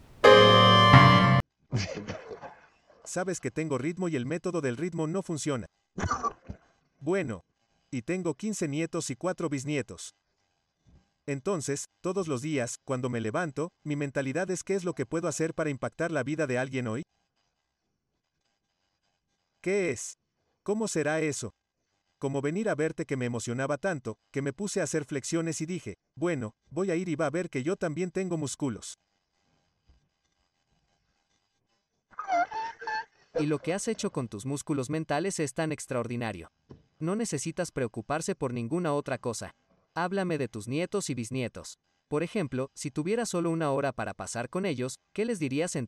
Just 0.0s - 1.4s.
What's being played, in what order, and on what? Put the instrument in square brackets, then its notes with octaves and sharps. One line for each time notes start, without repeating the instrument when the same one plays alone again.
[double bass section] A2 F#3 A#3 [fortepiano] C4 G#4 [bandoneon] D5 C6
[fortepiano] G2 [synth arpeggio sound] C3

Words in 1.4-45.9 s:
Sabes que tengo ritmo y el método del ritmo no funciona. Bueno. Y tengo 15 nietos y 4 bisnietos. Entonces, todos los días, cuando me levanto, mi mentalidad es qué es lo que puedo hacer para impactar la vida de alguien hoy. ¿Qué es? ¿Cómo será eso? Como venir a verte que me emocionaba tanto, que me puse a hacer flexiones y dije, bueno, voy a ir y va a ver que yo también tengo músculos. Y lo que has hecho con tus músculos mentales es tan extraordinario. No necesitas preocuparse por ninguna otra cosa. Háblame de tus nietos y bisnietos. Por ejemplo, si tuvieras solo una hora para pasar con ellos, ¿qué les dirías en